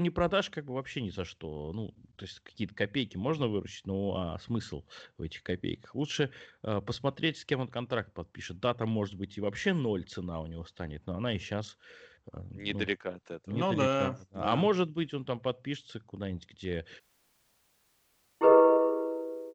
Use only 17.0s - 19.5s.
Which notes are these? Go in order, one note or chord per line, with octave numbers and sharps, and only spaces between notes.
E4 G4 G#4 A#4 B4 D#5